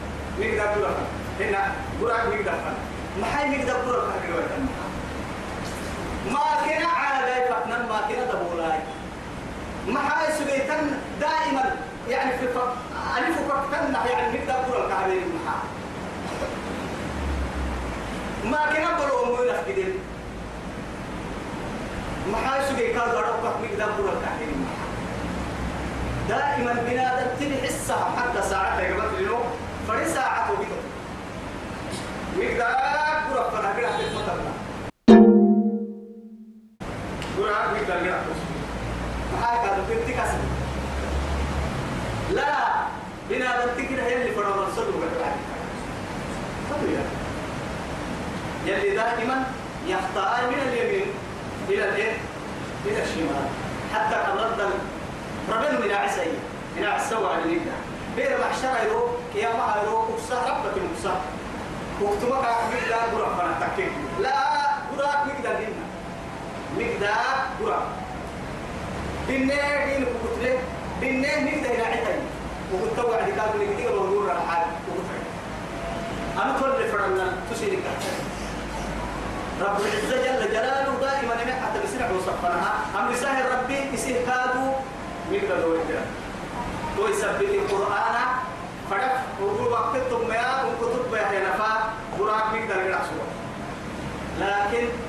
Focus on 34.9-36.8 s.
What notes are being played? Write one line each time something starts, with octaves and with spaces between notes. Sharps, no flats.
G#3 A3 F4 G4 A#4 F5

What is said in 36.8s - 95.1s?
برا مقدار كده محاكا تبتك أسد لا بنادم تكره يلي فرا مرسل وقت يلي دائما يختار من اليمين إلى الإيه؟ إلى الشمال. حتى قررت ربنا من عسى من عسى على نيدا بير محشر يرو قيامة يرو كفسة ربك المكسة وقتمك مقدار برا فانا تكيك لا برا مقدار هنا مقدار برا دينه دين كتله دينه مقدار هنا عتاي وقلت وعد قال لي كتير ونور الحال وقلت أنا كل فرنا تسيرك رب العزة جل جلاله دائما ما حتى بسنع وصفناها أمر سهل ربي يسير كادو ميكا دو تو يثبت القرآن فرق وقول وقت ثم يا وكتب يا نفا قرآن ميكا دو لكن